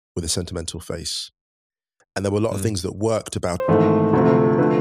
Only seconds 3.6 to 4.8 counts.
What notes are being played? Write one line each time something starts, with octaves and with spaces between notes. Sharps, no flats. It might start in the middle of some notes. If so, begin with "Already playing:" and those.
Already playing: C5
G#1 G#2 E3 A3
D2 C3 F3 A3
D3 F3 A3 B4